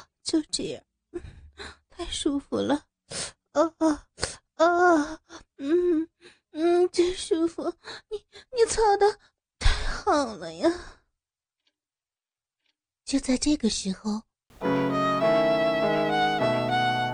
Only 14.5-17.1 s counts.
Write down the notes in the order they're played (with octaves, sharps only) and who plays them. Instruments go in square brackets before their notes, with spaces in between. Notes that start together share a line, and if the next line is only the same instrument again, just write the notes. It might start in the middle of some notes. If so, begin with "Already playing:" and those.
[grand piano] C#3 F#3 A3 [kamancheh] B4
[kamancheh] D#5
[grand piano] D#3 A3 C#4 E4 [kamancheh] E5
[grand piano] D#3 G#3 D#4
[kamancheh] F#5
[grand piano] B2 A3 D#4 [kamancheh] E5
[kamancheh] F#5